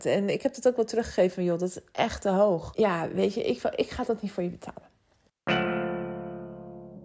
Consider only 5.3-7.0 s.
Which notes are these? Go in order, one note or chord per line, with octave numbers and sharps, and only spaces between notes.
C#2 F3 A3 F#5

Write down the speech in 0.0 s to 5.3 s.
En ik heb het ook wel teruggegeven van, joh, dat is echt te hoog. Ja, weet je, ik, ik ga dat niet voor je betalen.